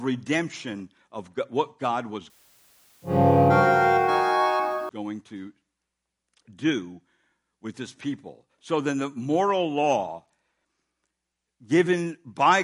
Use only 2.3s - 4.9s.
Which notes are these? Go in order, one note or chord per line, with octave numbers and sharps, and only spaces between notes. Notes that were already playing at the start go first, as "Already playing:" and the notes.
G2 C#3 F3
F#4 A#4 F5 G5
D#4 G#5 C#6